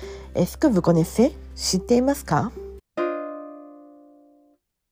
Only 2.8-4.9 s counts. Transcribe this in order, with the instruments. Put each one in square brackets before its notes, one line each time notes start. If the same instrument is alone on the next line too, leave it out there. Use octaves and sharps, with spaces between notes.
[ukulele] D4 F4 C5 D#5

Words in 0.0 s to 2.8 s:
エスクブコネッセ？知っていますか？